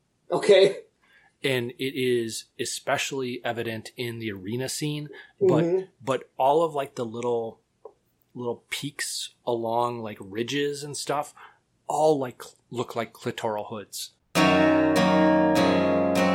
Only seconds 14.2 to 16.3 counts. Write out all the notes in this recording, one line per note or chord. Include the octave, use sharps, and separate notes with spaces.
F#2 D#3 F#3 C#4 F#4
D#3 F#3 A#3
F#2 F3 G#3 C#4
F#3 C4 F#4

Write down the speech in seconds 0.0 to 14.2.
Okay, and it is especially evident in the arena scene but but all of like the little little peaks along like ridges and stuff all like look like clitoral hoods.